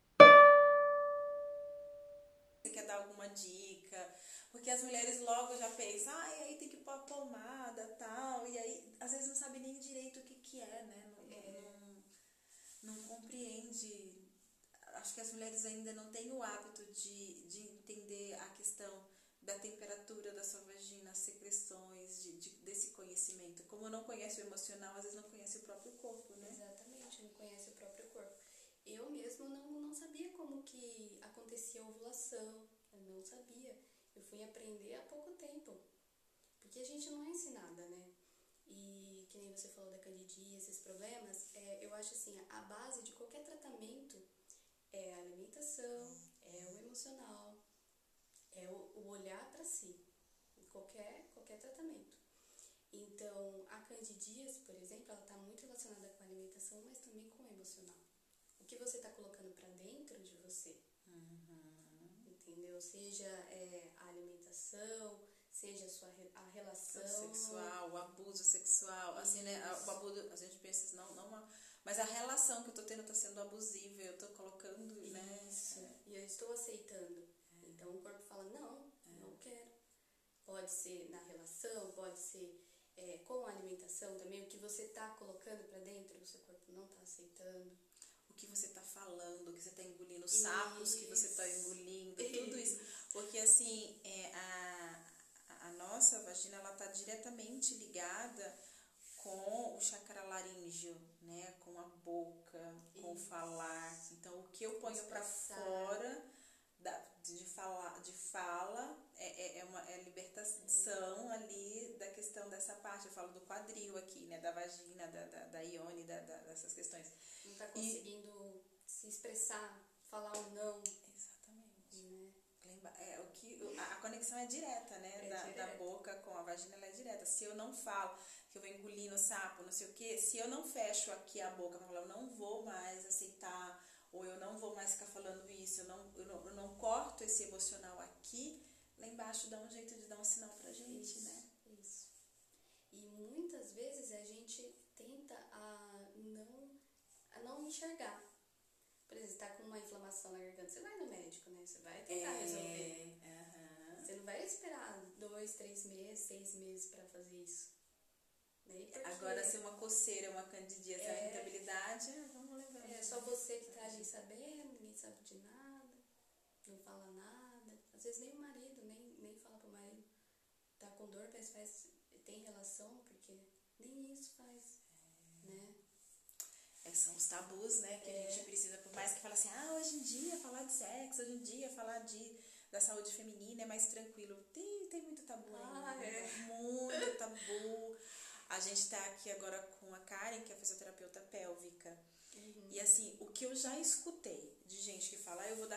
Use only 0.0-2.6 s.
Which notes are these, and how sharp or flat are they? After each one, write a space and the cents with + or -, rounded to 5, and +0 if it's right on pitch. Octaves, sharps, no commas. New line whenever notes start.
D5 -20